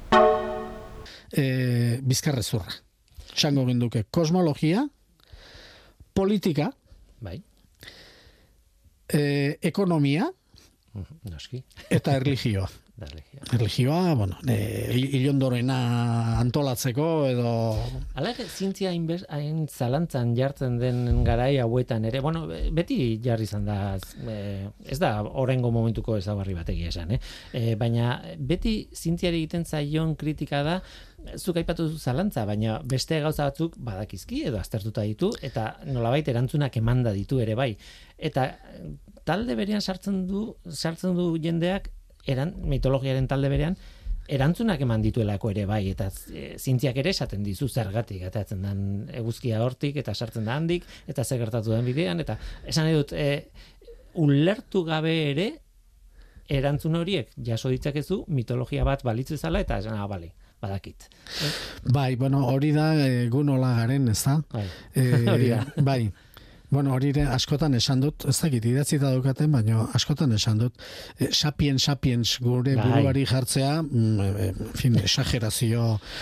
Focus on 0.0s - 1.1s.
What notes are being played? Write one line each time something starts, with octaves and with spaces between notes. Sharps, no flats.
A3 F#4 D#5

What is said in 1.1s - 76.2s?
e, bizkarrezurra. Sango ginduke, kosmologia, politika, Bai, e, ekonomia noski. eta erligioa. Da, legio. Erligioa, bueno, e, ilondorena antolatzeko edo... Hala ere, zientzia hain, zalantzan jartzen den garai hauetan ere, bueno, be- beti jarri izan da, e, ez da orengo momentuko ezagarri bat egia esan, eh? E, baina beti zientziari egiten zaion kritika da, zuk aipatu duzu zalantza, baina beste gauza batzuk badakizki edo aztertuta ditu, eta nolabait erantzunak emanda ditu ere bai. Eta talde berean sartzen du, sartzen du jendeak, eran, mitologiaren talde berean, erantzunak eman dituelako ere bai, eta e, zientziak ere esaten dizu zergatik, atatzen den eguzkia hortik, eta sartzen da handik, eta zer gertatu den bidean, eta esan nahi dut, e, ulertu gabe ere, erantzun horiek jaso ditzakezu mitologia bat balitzu zala, eta esan, ah, bale, badakit. Bai, bueno, hori da e, gu nola garen, ez da? Bai. E, Hori da. Bai. Bueno, hori ere askotan esan dut, ez dakit idatzita daukaten, baina askotan esan dut, e, sapiens, sapiens gure Bai. buruari jartzea, mm, e, en fin, exagerazio,